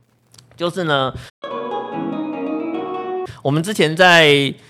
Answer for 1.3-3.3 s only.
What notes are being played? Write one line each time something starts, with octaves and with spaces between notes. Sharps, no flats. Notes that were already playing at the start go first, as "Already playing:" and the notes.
C#5
B2 A#3 B4
G#4
G#2 E3 B3 C#4
D#4
B2 A#3 C#4
D#4
E4
A#2 A#3 F#4
F#4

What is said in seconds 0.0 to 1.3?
就是呢，